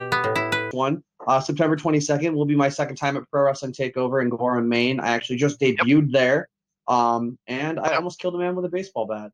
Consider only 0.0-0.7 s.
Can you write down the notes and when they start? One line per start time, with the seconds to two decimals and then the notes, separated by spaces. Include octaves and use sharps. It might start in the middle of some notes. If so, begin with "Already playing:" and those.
Already playing: B2 G4
0.12 B3
0.24 A2
0.36 E4
0.52 B4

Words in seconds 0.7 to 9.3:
one. Uh, September 22nd will be my second time at Pro Wrestling Takeover in Gorham, Maine. I actually just debuted yep. there. Um, and I almost killed a man with a baseball bat.